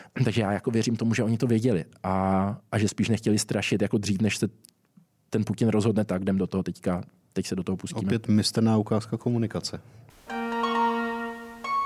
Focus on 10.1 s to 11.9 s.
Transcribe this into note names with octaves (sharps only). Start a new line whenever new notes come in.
A#3 G5
A#5
C#6
A#5
C#6